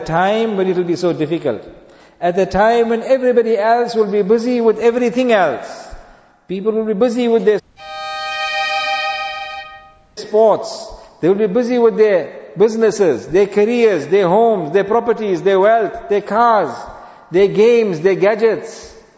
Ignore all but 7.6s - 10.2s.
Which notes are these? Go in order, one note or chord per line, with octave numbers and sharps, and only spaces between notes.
D#5 G5